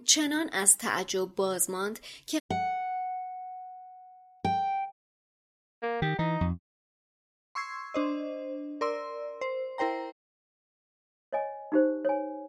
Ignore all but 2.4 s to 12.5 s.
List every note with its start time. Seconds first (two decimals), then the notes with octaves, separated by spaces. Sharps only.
2.50 F#5
4.45 G5
5.83 A#3
6.02 D#3 G4
6.19 E3 D#4
6.41 F2
7.55 C6 C#6 E6 G#6 C7
7.94 D4 C5 D#5
8.81 A#4 D5 C6 E6
9.41 C5
9.78 E4 A#4 C5 G5 A#5
11.33 C#5 D#5 G#5
11.72 D#4 G4 C5
12.05 C#5 G#5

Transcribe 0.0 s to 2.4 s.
چنان از تعجب باز ماند که